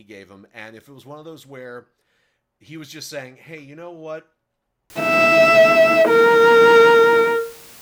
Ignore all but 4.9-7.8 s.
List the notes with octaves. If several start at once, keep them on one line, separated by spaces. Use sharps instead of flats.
E5
A#4